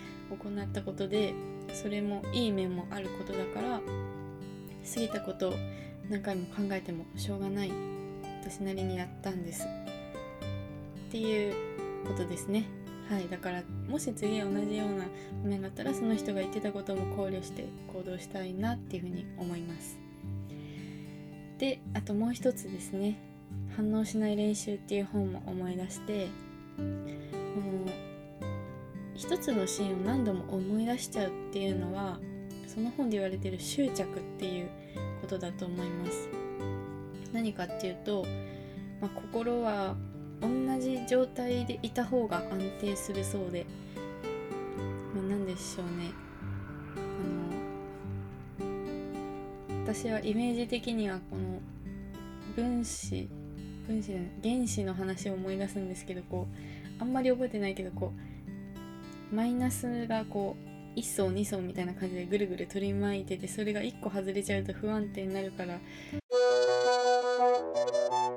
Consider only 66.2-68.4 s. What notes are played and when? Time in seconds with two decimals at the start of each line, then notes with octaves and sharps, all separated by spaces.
66.31 B3 B4
66.49 B2
66.66 B2
66.85 B3
67.02 B3
67.20 B3
67.38 B3
67.56 E2
67.74 B2 D5
67.86 B4
67.92 B2 D5
68.10 B2 A5